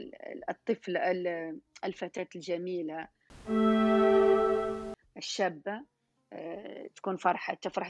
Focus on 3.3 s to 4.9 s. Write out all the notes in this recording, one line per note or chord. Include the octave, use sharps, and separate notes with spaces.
A3 G4 E5